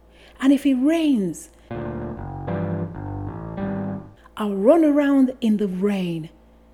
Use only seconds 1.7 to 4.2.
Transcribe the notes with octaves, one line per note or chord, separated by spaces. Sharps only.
D2 A#2
F#1
G2 E3 F3 G3
G1
A1
G#1 D#2 G3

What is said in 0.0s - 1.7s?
And if it rains,